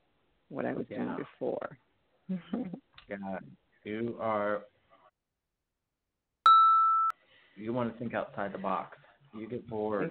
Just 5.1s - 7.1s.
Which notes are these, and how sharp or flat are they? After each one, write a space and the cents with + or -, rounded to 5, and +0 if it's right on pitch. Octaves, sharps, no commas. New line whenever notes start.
E6 +5